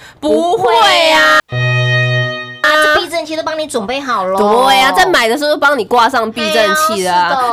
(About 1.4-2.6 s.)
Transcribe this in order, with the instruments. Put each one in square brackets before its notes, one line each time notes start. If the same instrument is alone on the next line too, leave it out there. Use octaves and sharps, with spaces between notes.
[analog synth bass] B2 [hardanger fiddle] D#5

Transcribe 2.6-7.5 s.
这避震器都帮你准备好了。对呀，在买的时候帮你挂上避震器了。